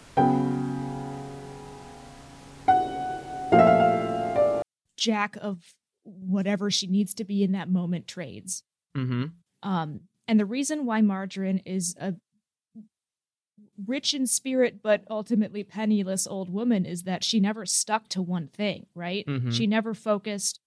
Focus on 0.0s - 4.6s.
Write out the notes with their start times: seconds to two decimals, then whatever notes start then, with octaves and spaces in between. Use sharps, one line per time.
0.17 C#3 F#3 B3 G5
2.68 F#5
3.52 A#2 F3 A3 F5
3.59 E5
3.67 F5
3.80 F5
4.36 D5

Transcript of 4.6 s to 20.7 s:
jack of whatever she needs to be in that moment trades. mm-hmm Um, and the reason why Margarine is a rich in spirit but ultimately penniless old woman is that she never stuck to one thing, right? Mhm. She never focused